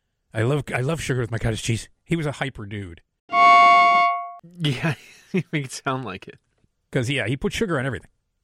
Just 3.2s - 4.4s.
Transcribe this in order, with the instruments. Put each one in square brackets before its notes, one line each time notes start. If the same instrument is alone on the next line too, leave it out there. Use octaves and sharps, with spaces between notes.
[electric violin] F5 C#6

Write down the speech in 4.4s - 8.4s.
Yeah, you make it sound like it. Because yeah, he put sugar on everything.